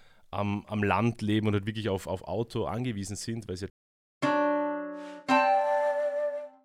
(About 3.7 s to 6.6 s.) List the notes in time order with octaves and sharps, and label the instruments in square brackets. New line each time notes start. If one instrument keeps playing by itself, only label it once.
[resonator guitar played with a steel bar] F#3 D4
[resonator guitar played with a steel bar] C4 G5 A5 [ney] D5